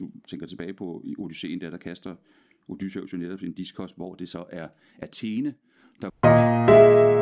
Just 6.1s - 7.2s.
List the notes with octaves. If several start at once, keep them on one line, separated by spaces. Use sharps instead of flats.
A#2 D#5
G#3 E5